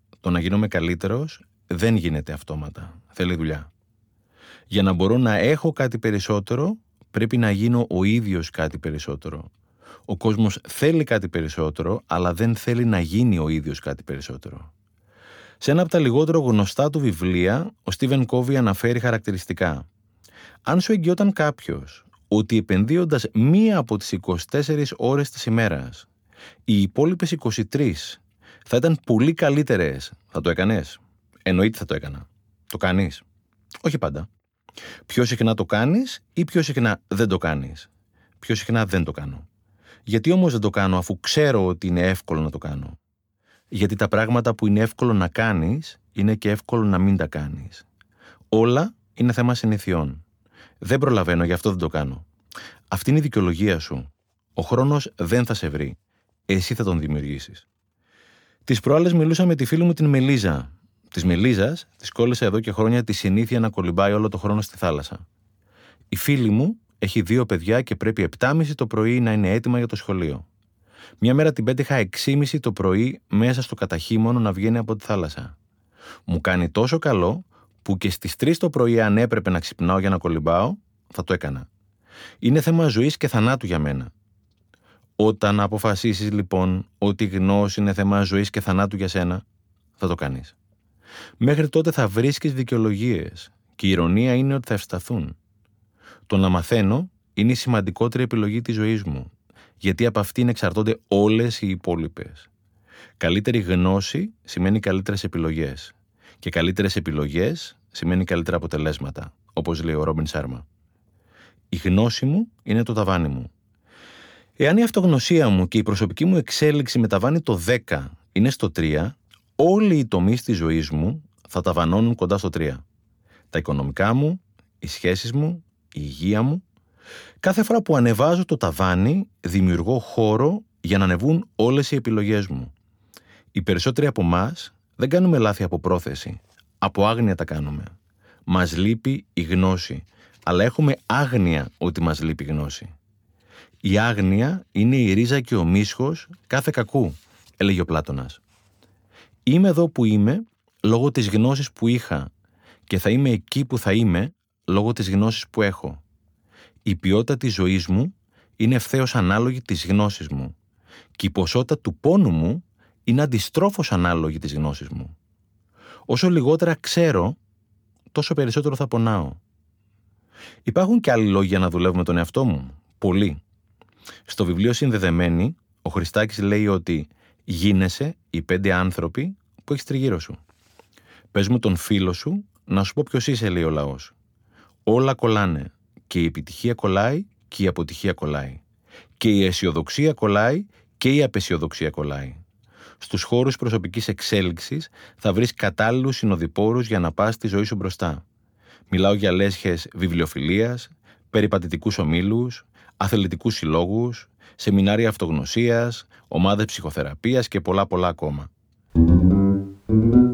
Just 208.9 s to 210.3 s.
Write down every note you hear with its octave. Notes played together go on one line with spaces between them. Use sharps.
E2
F2
F#2
G2
A2
A#2
B2